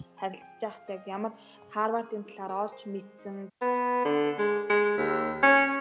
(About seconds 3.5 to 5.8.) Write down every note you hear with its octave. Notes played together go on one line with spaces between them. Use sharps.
B3
D3
G#3
G#3
D#2
C#4